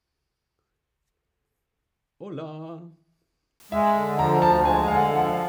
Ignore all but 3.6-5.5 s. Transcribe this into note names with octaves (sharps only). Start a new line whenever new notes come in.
G#3 E5
D3
F3 A#5
D2 A5
G#3 G#5
D3 F5
F#5
F3 F#5
F5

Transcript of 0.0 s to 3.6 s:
Hola.